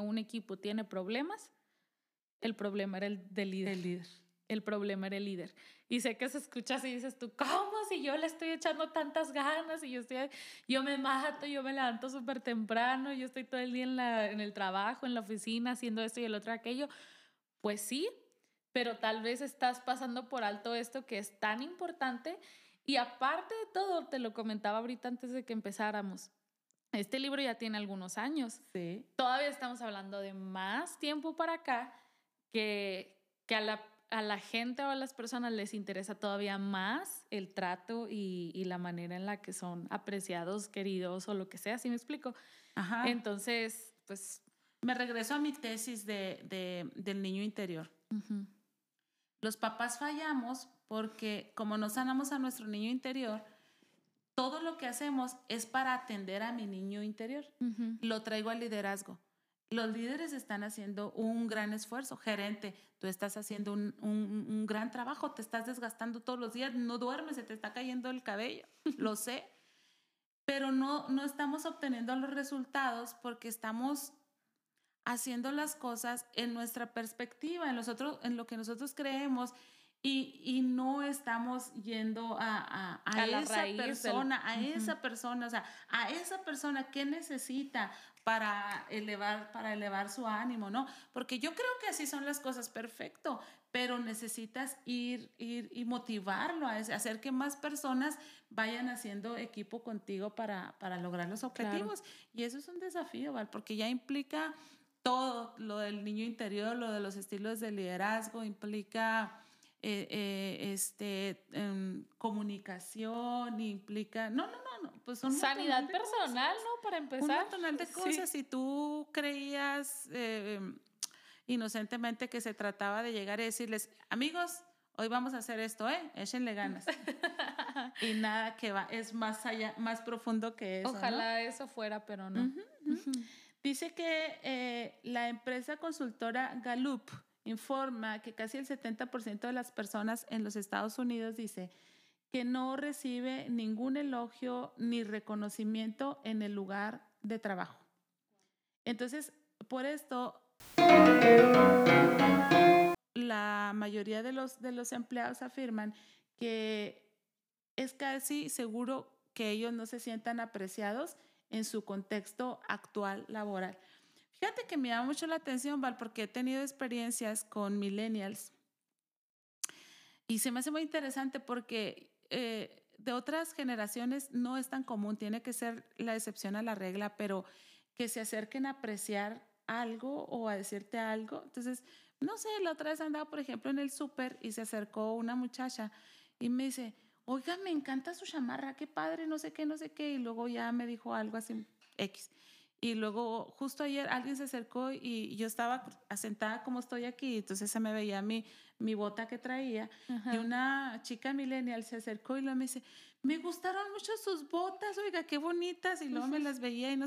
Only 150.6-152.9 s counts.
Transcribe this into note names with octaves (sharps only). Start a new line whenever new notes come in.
F4
F#2 D#4
B3
F3 A#3
B3
F#2
C#3 F3
F#2 C#4
F3 F4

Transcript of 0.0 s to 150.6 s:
un equipo tiene problemas, el problema era el del líder. El líder. El problema era el líder. Y sé que se escucha así y dices tú, ¿cómo? Si yo le estoy echando tantas ganas y yo, estoy, yo me mato, yo me levanto súper temprano, yo estoy todo el día en, la, en el trabajo, en la oficina, haciendo esto y el otro aquello. Pues sí, pero tal vez estás pasando por alto esto que es tan importante. Y aparte de todo, te lo comentaba ahorita antes de que empezáramos, Este libro ya tiene algunos años. Sí. Todavía estamos hablando de más tiempo para acá que, que a, la, a la gente o a las personas les interesa todavía más el trato y, y la manera en la que son apreciados, queridos o lo que sea, ¿sí me explico? Ajá. Entonces, pues... Me regreso a mi tesis de, de, del niño interior. ujú, Los papás fallamos porque como no sanamos a nuestro niño interior, todo lo que hacemos es para atender a mi niño interior. Lo traigo al liderazgo. Los líderes están haciendo un gran esfuerzo. Gerente, tú estás haciendo un, un- un gran trabajo, te estás desgastando todos los días, no duermes, se te está cayendo el cabello, lo sé. Pero no, no estamos obteniendo los resultados porque estamos haciendo las cosas en nuestra perspectiva, en, nosotros, en lo que nosotros creemos y, y no estamos yendo a, a, a A esa raíz del- persona, a Ujú. esa persona, o sea, a esa persona que necesita para elevar, para elevar su ánimo, ¿no? Porque yo creo que así son las cosas, perfecto, pero necesitas ir, ir y motivarlo, a hacer que más personas vayan haciendo equipo contigo para, para lograr los objetivos. Y eso es un desafío, ¿vale? Porque ya implica todo lo del niño interior, lo de los estilos de liderazgo, implica eh, eh, este, em, comunicación, implica, no, no, no, no, pues un Sanidad de cosas. personal, ¿no? Para Un empezar. montonal de Sí. cosas. Si tú creías eh, inocentemente que se trataba de llegar y decirles, amigos, hoy vamos a hacer esto, ¿eh? Échenle ganas. y nada que va, es más allá, más profundo que eso. ¿no? Ojalá eso fuera, pero no. Dice que eh, la empresa consultora Gallup informa que casi el 70% de las personas en los Estados Unidos dice que no recibe ningún elogio ni reconocimiento en el lugar de trabajo. Entonces, por esto,